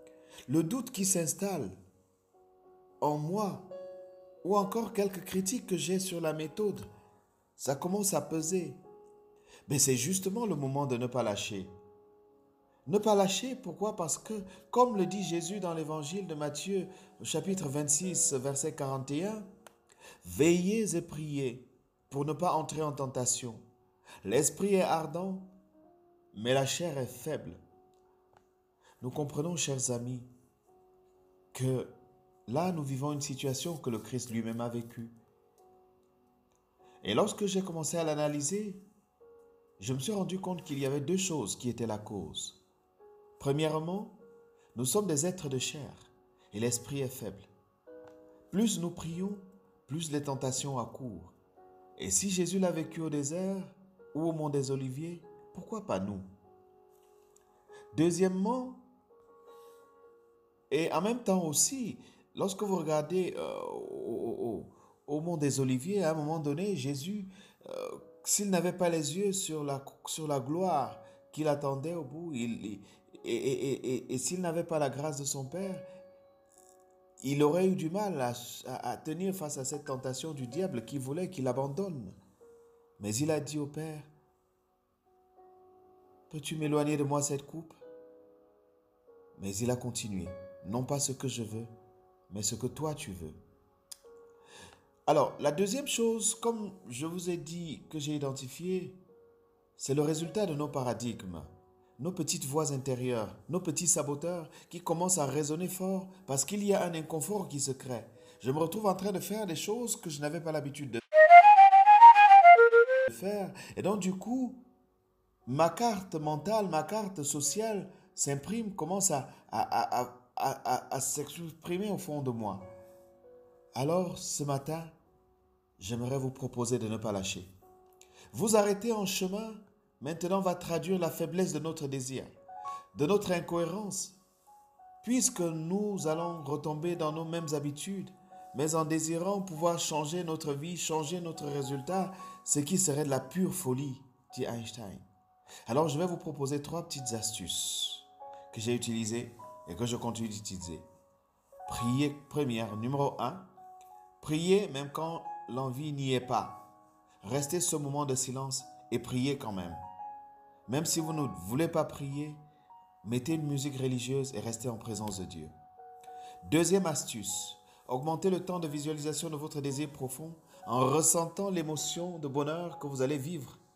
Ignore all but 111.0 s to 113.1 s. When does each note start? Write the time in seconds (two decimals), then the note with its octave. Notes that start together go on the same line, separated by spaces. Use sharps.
111.13 D#5
111.28 F5
111.42 G#5
111.55 G5
111.71 G5
111.84 G#5
111.99 A#5
112.13 G#5
112.28 G5
112.42 F5
112.56 A#4
112.70 A#4
112.86 C5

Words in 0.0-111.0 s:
le doute qui s'installe en moi, ou encore quelques critiques que j'ai sur la méthode, ça commence à peser. Mais c'est justement le moment de ne pas lâcher. Ne pas lâcher, pourquoi? Parce que, comme le dit Jésus dans l'évangile de Matthieu, chapitre 26, verset 41, Veillez et priez pour ne pas entrer en tentation. L'esprit est ardent, mais la chair est faible. Nous comprenons, chers amis, que là, nous vivons une situation que le Christ lui-même a vécue. Et lorsque j'ai commencé à l'analyser, je me suis rendu compte qu'il y avait deux choses qui étaient la cause. Premièrement, nous sommes des êtres de chair et l'esprit est faible. Plus nous prions, plus les tentations accourent. Et si Jésus l'a vécu au désert ou au mont des Oliviers, pourquoi pas nous? Deuxièmement, et en même temps aussi, lorsque vous regardez euh, au, mont des Oliviers, à un moment donné, Jésus, euh, s'il n'avait pas les yeux sur la, sur la gloire qu'il attendait au bout, il, et, s'il n'avait pas la grâce de son Père, il aurait eu du mal à, à, tenir face à cette tentation du diable qui voulait qu'il abandonne. Mais il a dit au Père, peux-tu m'éloigner de moi cette coupe? Mais il a continué, non pas ce que je veux, mais ce que toi tu veux. Alors, la deuxième chose, comme je vous ai dit que j'ai identifié, c'est le résultat de nos paradigmes, nos petites voix intérieures, nos petits saboteurs qui commencent à résonner fort parce qu'il y a un inconfort qui se crée. Je me retrouve en train de faire des choses que je n'avais pas l'habitude de